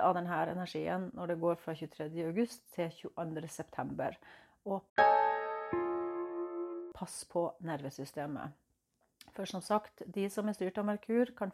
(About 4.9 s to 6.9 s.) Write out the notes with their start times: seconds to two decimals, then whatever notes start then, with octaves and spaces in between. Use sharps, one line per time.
4.98 A4 C#5 D#5 G#5 A5 G6
5.73 F4